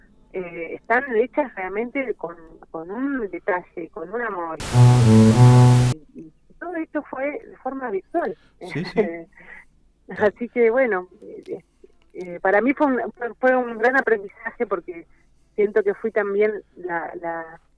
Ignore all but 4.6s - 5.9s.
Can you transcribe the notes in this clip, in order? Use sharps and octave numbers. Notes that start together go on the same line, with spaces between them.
B2
A2
B2